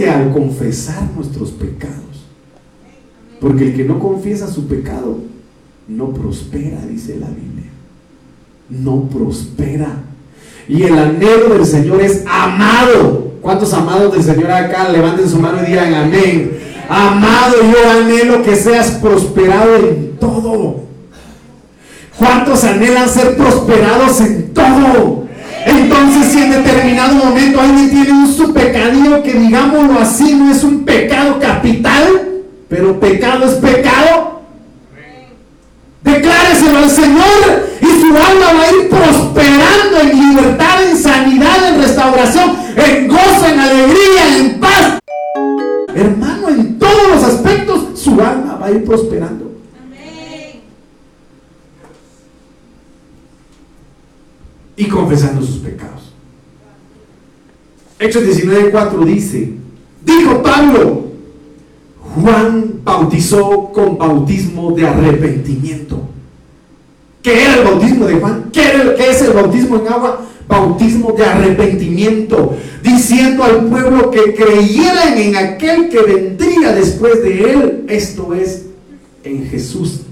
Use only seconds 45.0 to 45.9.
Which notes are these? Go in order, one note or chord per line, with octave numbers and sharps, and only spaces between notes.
D5 F#5
C#4 G#4 G#5
D#4 G#4 B4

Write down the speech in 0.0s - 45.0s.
al confesar nuestros pecados. Porque el que no confiesa su pecado no prospera, dice la Biblia. No prospera. Y el anhelo del Señor es amado. ¿Cuántos amados del Señor acá levanten su mano y digan amén? Amado, yo anhelo que seas prosperado en todo. ¿Cuántos anhelan ser prosperados en todo? Entonces, si en determinado momento alguien tiene un su pecadillo que digámoslo así, no es un pecado capital, pero pecado es pecado, Decláreselo al Señor y su alma va a ir prosperando en libertad, en sanidad, en restauración, en gozo, en alegría, en paz.